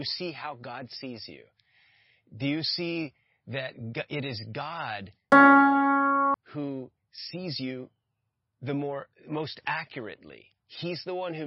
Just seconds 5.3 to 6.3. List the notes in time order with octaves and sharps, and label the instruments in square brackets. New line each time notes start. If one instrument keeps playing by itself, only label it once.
[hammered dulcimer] C#4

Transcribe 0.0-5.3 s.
see how God sees you? Do you see that it is God